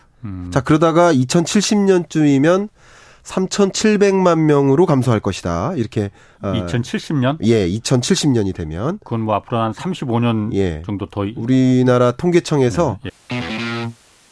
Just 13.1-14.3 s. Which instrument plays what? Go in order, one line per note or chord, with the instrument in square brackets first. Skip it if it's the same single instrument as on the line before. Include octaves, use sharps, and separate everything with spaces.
[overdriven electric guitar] B2
E2
A2
A#2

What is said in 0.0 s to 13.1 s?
음. 자, 그러다가 2070년쯤이면 3,700만 명으로 감소할 것이다. 이렇게 2070년? 어, 예, 2070년이 되면 그건 뭐 앞으로 한 35년 예, 정도 더 우리나라 통계청에서 예,